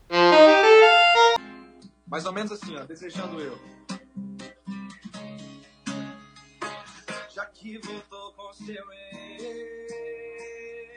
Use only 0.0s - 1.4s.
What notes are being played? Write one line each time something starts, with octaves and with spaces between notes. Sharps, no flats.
F3
D#4
G4
A4
F5
A#4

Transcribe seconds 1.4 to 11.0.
Mais ou menos assim, ó, desejando eu. Já que voltou com seu ex,